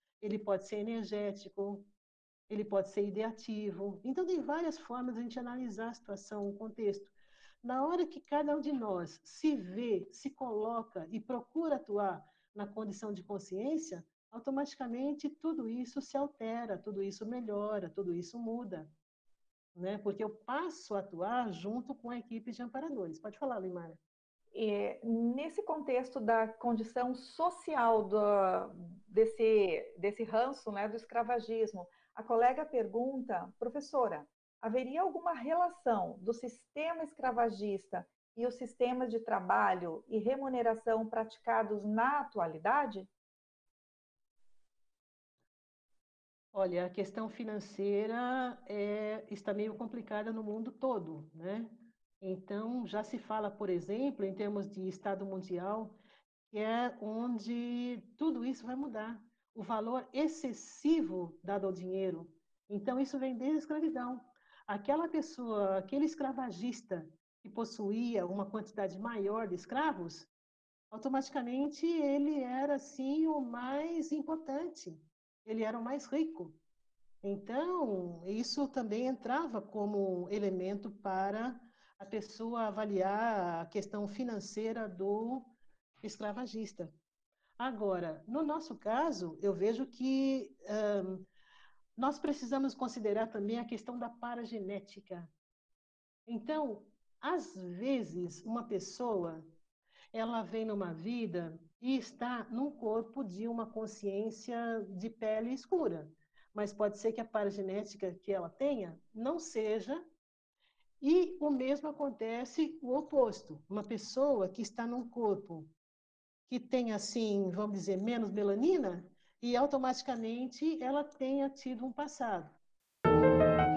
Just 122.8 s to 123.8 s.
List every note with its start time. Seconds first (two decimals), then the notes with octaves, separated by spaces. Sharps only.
123.05 E1 D#2 D#3 A4
123.23 C5
123.40 D#5
123.59 D#3 F#5